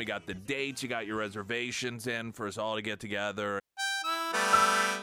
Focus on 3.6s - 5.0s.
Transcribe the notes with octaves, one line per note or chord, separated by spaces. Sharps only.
G5
E4 E6
G3 A3 B3
E6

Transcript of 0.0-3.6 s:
We got the dates, you got your reservations in for us all to get together